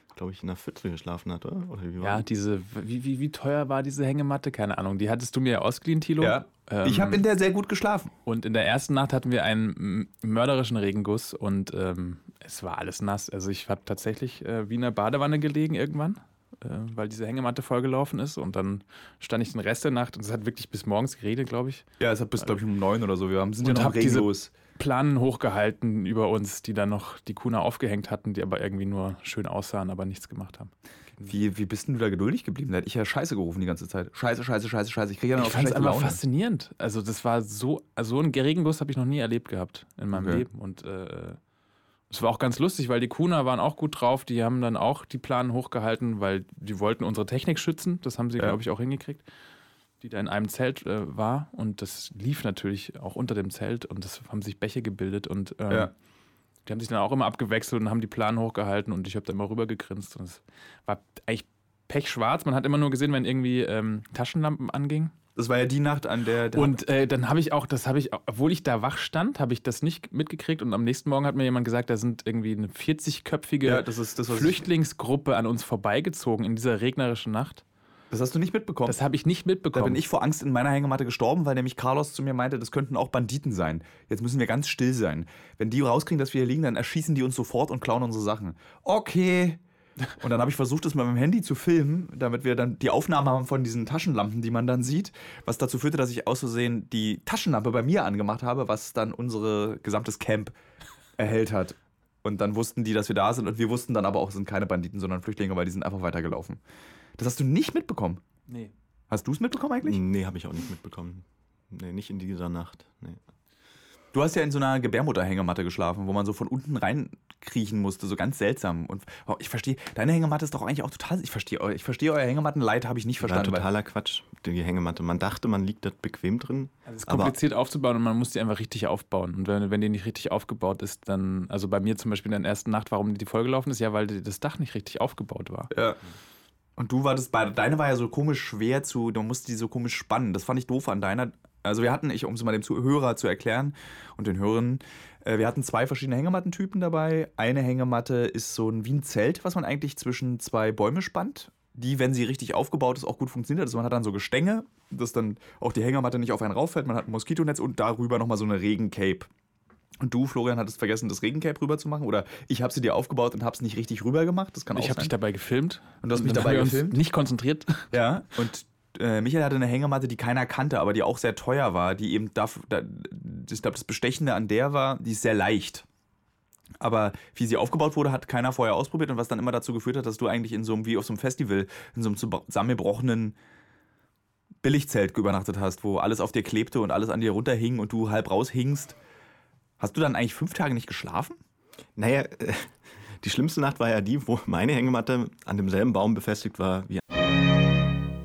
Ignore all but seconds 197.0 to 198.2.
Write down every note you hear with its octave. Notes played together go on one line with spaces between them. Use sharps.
C#2 C#3 F3 D#5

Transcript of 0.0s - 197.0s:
glaube ich, in der Pfütze geschlafen hat, oder? oder wie war Ja, diese, wie, wie, wie teuer war diese Hängematte? Keine Ahnung. Die hattest du mir ja ausgeliehen, Thilo. Ähm, ich habe in der sehr gut geschlafen. Und in der ersten Nacht hatten wir einen mörderischen Regenguss und ähm, es war alles nass. Also ich habe tatsächlich äh, wie in der Badewanne gelegen irgendwann, äh, weil diese Hängematte vollgelaufen ist. Und dann stand ich den Rest der Nacht und es hat wirklich bis morgens geregnet, glaube ich. Ja, es hat bis, glaube ich, um neun oder so. Wir haben, sind ja Und noch hab diese- regenlos. Planen hochgehalten über uns, die dann noch die Kuna aufgehängt hatten, die aber irgendwie nur schön aussahen, aber nichts gemacht haben. Wie, wie bist denn du da geduldig geblieben? Da hätte ich ja Scheiße gerufen die ganze Zeit. Scheiße, Scheiße, Scheiße, Scheiße. Ich kriege ja dann Ich auch fand es einfach Laune. faszinierend. Also das war so, also so einen Regenguss habe ich noch nie erlebt gehabt in meinem Okay. Leben. Und äh, es war auch ganz lustig, weil die Kuna waren auch gut drauf. Die haben dann auch die Planen hochgehalten, weil die wollten unsere Technik schützen. Das haben sie, Ja. glaube ich, auch hingekriegt. Die da in einem Zelt äh, war. Und das lief natürlich auch unter dem Zelt und es haben sich Bäche gebildet und ähm, Ja. die haben sich dann auch immer abgewechselt und haben die Planen hochgehalten und ich habe da immer rüber gegrinst. Und es war eigentlich pechschwarz. Man hat immer nur gesehen, wenn irgendwie ähm, Taschenlampen angingen. Das war ja die Nacht, an der. der Und äh, dann habe ich auch, das habe ich, obwohl ich da wach stand, habe ich das nicht mitgekriegt. Und am nächsten Morgen hat mir jemand gesagt, da sind irgendwie eine 40-köpfige ja, Flüchtlingsgruppe an uns vorbeigezogen in dieser regnerischen Nacht. Das hast du nicht mitbekommen. Das habe ich nicht Da mitbekommen. bin ich vor Angst in meiner Hängematte gestorben, weil nämlich Carlos zu mir meinte, das könnten auch Banditen sein. Jetzt müssen wir ganz still sein. Wenn die rauskriegen, dass wir hier liegen, dann erschießen die uns sofort und klauen unsere Sachen. Okay. Und dann habe ich versucht, das mal mit dem Handy zu filmen, damit wir dann die Aufnahme haben von diesen Taschenlampen, die man dann sieht. Was dazu führte, dass ich aus Versehen die Taschenlampe bei mir angemacht habe, was dann unsere gesamtes Camp erhellt hat. Und dann wussten die, dass wir da sind. Und wir wussten dann aber auch, es sind keine Banditen, sondern Flüchtlinge, weil die sind einfach weitergelaufen. Das hast du nicht mitbekommen. nee. Hast du es mitbekommen eigentlich? Nee, habe ich auch nicht mitbekommen. Nee, nicht in dieser Nacht. Nee. Du hast ja in so einer Gebärmutterhängematte geschlafen, wo man so von unten reinkriechen musste, so ganz seltsam. Und oh, ich verstehe, deine Hängematte ist doch eigentlich auch total. Ich verstehe, ich verstehe euer Hängemattenleid, habe ich nicht verstanden. weil- totaler Quatsch, die Hängematte. Man dachte, man liegt dort bequem drin. Also es ist kompliziert aufzubauen und man muss die einfach richtig aufbauen. Und wenn, wenn die nicht richtig aufgebaut ist, dann, also bei mir zum Beispiel in der ersten Nacht, warum die vollgelaufen ist, ja, weil das Dach nicht richtig aufgebaut war. Ja. Und du war das bei deine war ja so komisch schwer zu, du musst die so komisch spannen. Das fand ich doof an deiner. Also wir hatten, ich, um es mal dem Zuhörer zu erklären und den Hörern, äh, wir hatten zwei verschiedene Hängemattentypen dabei. Eine Hängematte ist so ein wie ein Zelt, was man eigentlich zwischen zwei Bäume spannt. Die, wenn sie richtig aufgebaut ist, auch gut funktioniert. Also man hat dann so Gestänge, dass dann auch die Hängematte nicht auf einen rauffällt. Man hat ein Moskitonetz und darüber nochmal so eine Regencape. Und du, Florian, hattest vergessen, das Regencape rüber zu machen. Oder ich habe sie dir aufgebaut und habe es nicht richtig rüber gemacht. Das kann auch Ich habe dich dabei gefilmt. Und du hast mich dabei gefilmt? Nicht konzentriert. Ja, und äh, Michael hatte eine Hängematte, die keiner kannte, aber die auch sehr teuer war, die eben dafür, da, ich glaube, das Bestechende an der war, die ist sehr leicht. Aber wie sie aufgebaut wurde, hat keiner vorher ausprobiert und was dann immer dazu geführt hat, dass du eigentlich in so einem, wie auf so einem Festival, in so einem zusammengebrochenen Billigzelt übernachtet hast, wo alles auf dir klebte und alles an dir runterhing und du halb raushingst. Hast du dann eigentlich fünf Tage nicht geschlafen? Naja, äh, die schlimmste Nacht war ja die, wo meine Hängematte an demselben Baum befestigt war wie